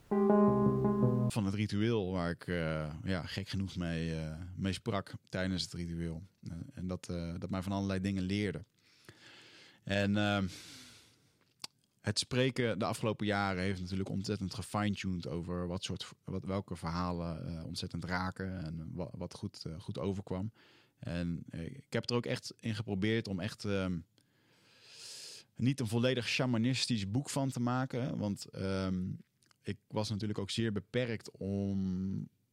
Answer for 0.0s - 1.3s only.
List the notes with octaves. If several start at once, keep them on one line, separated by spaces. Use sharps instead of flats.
G#3 G4
G#3
C2
C2
G#3
B2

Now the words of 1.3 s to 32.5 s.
van het ritueel waar ik ja, gek genoeg mee, mee sprak tijdens het ritueel. En dat, dat mij van allerlei dingen leerde. En ehm, het spreken de afgelopen jaren heeft natuurlijk ontzettend gefine-tuned over wat soort, wat, welke verhalen ontzettend raken en wat, wat goed, goed overkwam. En ik heb er ook echt in geprobeerd om echt ehm, niet een volledig shamanistisch boek van te maken. Want ehm, ik was natuurlijk ook zeer beperkt om